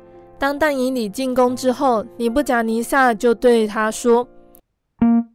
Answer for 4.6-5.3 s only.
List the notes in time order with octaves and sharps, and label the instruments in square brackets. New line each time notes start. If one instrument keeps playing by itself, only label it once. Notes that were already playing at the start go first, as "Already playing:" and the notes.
[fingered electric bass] A#3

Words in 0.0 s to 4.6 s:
当但以理进宫之后，尼布甲尼撒就对他说